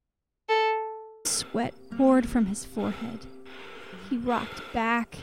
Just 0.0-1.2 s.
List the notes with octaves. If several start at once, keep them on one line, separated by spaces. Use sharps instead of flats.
A4